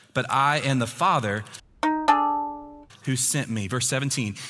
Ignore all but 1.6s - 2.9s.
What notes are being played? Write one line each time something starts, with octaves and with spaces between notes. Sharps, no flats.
D#4
D4 G#4 A4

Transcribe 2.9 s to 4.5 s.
who sent me. Verse 17,